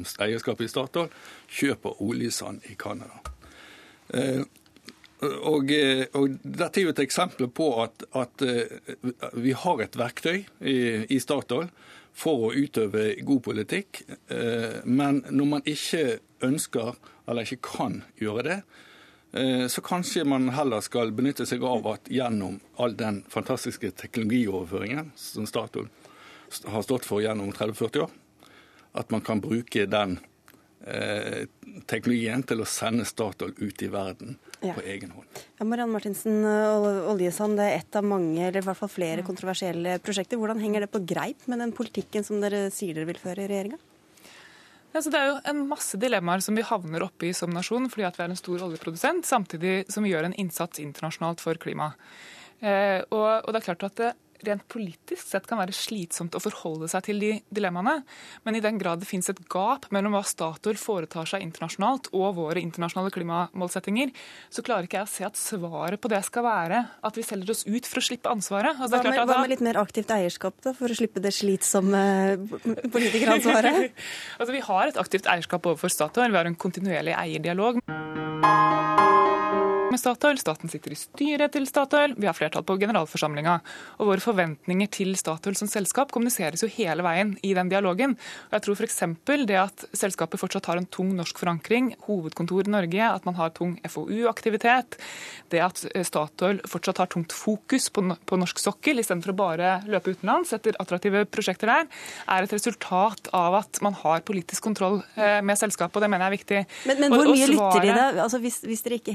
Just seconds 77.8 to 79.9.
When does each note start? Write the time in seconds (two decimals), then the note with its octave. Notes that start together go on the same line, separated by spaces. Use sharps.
77.88 D#3
78.15 D#3
78.43 D#4 G#5 C6
78.71 D#4
78.97 G3 G#5 C6
79.25 D#4
79.52 G3